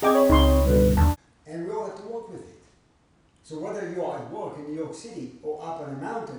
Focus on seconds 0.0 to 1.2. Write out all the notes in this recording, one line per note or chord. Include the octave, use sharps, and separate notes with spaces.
C4 G#4 D#5 G5 A#5 D6 G#6
C#5 B5
C#2 D#4 C6
G2 B2 D3 B4
D#2 D4 A5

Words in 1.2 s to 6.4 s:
and we all have to work with it. So whether you are at work in New York City or up on a mountain